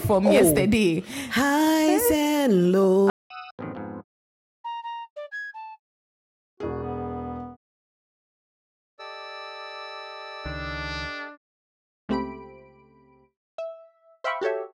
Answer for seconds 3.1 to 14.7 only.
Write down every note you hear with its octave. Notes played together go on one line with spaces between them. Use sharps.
F#5 D#6 E6
A1 F#2 D#3 B3 C4
F2 G#2
A#5
A#5
D5
G#6
A5
E1 F#4 G#4
B3
G4 A4 D5 D#5 E6
C#2 D#3 D4
C#2 A3 C4 G4 B5 D7
E5
C5 E5 F5 G5 B5 C#6
F#4 G4 A4 C#5 E5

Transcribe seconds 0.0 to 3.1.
from Oh. yesterday. highs and lows.